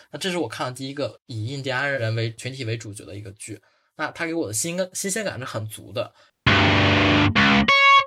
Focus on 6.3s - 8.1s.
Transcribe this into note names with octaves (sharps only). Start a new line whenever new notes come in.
D2 G2
C#2
C#5